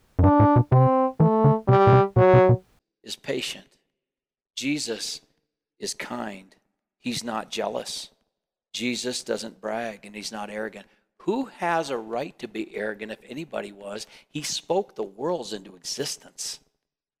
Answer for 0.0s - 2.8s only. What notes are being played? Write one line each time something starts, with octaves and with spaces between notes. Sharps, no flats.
F#2
G2 D4
A2
B2
C3 C4
E3 A3
D3
C3 G3
B2
C3
B2 F#3
C3
B2